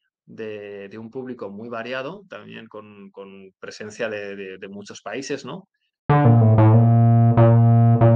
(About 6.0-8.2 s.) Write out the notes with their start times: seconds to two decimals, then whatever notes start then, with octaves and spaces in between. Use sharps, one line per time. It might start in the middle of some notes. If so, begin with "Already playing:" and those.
6.09 D3
6.25 A#2
6.41 A2
6.58 A2
6.73 A#2
7.37 A#2
8.01 A#2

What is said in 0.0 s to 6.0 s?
de, de, un público muy variado, también con, con presencia de, de, de, muchos países, ¿no?